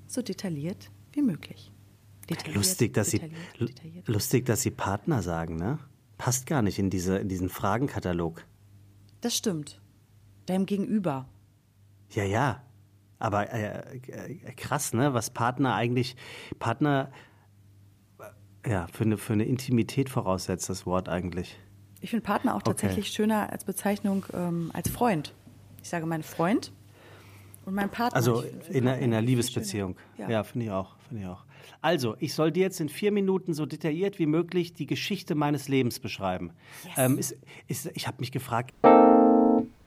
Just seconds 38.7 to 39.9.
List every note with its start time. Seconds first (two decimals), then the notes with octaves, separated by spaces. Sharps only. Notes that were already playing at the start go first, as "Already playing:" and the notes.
38.84 A#3 C4 D#4 A4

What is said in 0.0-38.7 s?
so detailliert wie möglich. Detailliert, lustig, dass detailliert, sie, detailliert. lustig, dass Sie Partner sagen, ne? Passt gar nicht in, diese, in diesen Fragenkatalog. Das stimmt deinem Gegenüber. Ja, ja. Aber äh, äh, krass, ne? Was Partner eigentlich, Partner, äh, ja, für eine, für eine Intimität voraussetzt, das Wort eigentlich. Ich finde Partner auch tatsächlich okay. schöner als Bezeichnung ähm, als Freund. Ich sage mein Freund und mein Partner. Also in, einer, in einer Liebesbeziehung. Ja, ja finde ich auch. Finde ich auch. Also, ich soll dir jetzt in vier Minuten so detailliert wie möglich die Geschichte meines Lebens beschreiben. Yes. Ähm, ist, ist, ich habe mich gefragt,